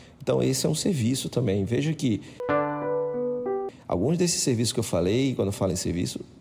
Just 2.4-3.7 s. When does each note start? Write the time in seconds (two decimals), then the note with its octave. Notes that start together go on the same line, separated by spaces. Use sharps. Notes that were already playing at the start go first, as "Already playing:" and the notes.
Already playing: B4
2.49 D3 D4 D5
2.82 B4
3.13 B3
3.46 G4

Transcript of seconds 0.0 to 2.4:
Então, esse é um serviço também. Veja que